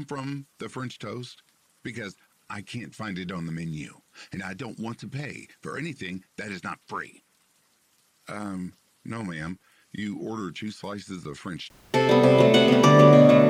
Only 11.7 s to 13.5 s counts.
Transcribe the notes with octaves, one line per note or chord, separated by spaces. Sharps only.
C3 A4
G3 B3
C3
F#3 A3
C3 F#5
G3 B3
D3 D5
F#3 B3
B2
F#3 A3